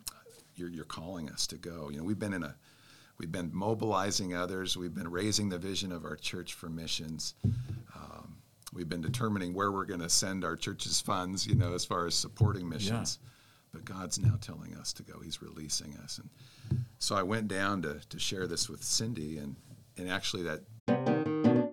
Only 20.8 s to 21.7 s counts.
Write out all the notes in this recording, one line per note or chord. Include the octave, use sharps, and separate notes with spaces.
C3 G3 B3
D#3 G3 B3
D#3
B2 B3 D4
D4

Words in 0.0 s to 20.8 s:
you're you're calling us to go. You know, we've been in a we've been mobilizing others. We've been raising the vision of our church for missions. Um, we've been determining where we're going to send our church's funds. You know, as far as supporting missions. But God's now telling us to go. He's releasing us, and so I went down to to share this with Cindy, and and actually that